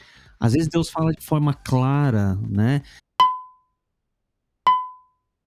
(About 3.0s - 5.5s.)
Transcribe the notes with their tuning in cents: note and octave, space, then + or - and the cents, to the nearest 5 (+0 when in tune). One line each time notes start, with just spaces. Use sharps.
B5 +40
B5 +35